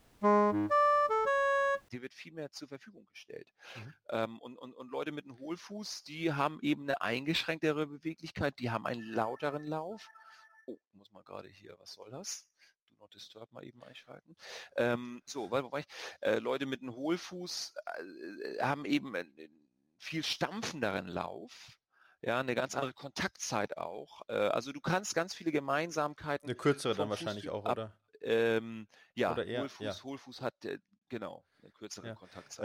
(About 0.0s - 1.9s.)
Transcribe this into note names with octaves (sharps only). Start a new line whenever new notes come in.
G#3
G#2
D5
A4
C#5